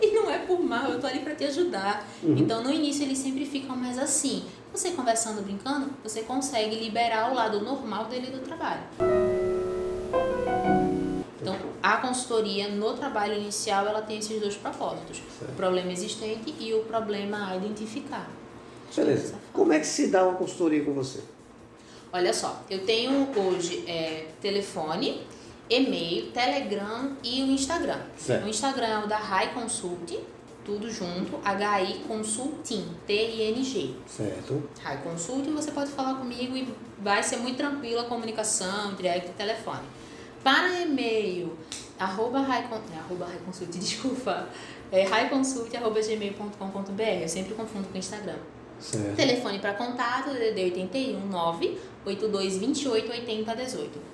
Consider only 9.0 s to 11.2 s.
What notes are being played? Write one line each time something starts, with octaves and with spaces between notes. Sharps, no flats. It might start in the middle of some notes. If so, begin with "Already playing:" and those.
Already playing: A2 F#3 F#4 E5
D#5
C5
B4
F#5
F#2 D#3 F#3 F#5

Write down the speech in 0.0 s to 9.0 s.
E não é por mal, eu tô ali para te ajudar. Uhum. Então, no início, eles sempre ficam mais assim. Você conversando, brincando, você consegue liberar o lado normal dele do trabalho.